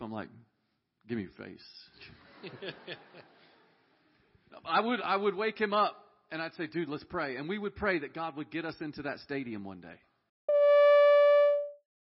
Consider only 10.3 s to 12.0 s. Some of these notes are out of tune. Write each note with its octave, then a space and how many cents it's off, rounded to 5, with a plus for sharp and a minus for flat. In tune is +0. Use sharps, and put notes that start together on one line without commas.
D5 -20